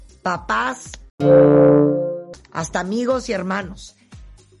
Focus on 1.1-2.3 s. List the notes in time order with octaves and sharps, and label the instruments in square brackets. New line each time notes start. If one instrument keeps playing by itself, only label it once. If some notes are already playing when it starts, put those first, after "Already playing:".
[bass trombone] D3 [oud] F3